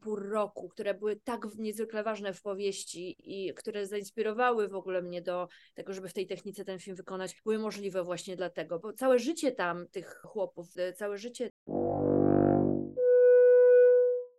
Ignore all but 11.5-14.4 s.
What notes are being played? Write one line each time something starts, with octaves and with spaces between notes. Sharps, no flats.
G1
B4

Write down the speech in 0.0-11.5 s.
pór roku, które były tak niezwykle ważne w powieści i które zainspirowały w ogóle mnie do tego, żeby w tej technice ten film wykonać, były możliwe właśnie dlatego, bo całe życie tam tych chłopów, całe życie